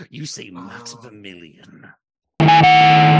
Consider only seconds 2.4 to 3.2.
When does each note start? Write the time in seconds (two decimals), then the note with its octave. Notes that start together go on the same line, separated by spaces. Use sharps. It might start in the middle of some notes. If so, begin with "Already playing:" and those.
Already playing: D#3 A3 E4
2.48 G#5
2.63 F#5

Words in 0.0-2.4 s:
You say Max Oh. Vermilion.